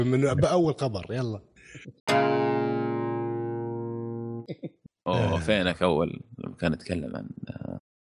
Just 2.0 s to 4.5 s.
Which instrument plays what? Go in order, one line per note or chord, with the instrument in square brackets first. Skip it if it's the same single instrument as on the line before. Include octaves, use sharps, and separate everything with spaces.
[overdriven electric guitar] A#2 [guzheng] C#3 G#3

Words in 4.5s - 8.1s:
أوه فينك أول؟ لما كان يتكلم عن